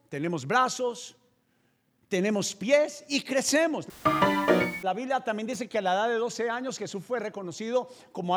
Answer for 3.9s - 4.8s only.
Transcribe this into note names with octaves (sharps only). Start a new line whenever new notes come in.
D2 D#4 D6 D#6 C7
G3 D4 D5 B5 A6
F3 F#3 B3 D#4 A#4 D5
C#7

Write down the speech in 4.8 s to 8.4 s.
La Biblia también dice que a la edad de 12 años Jesús fue reconocido como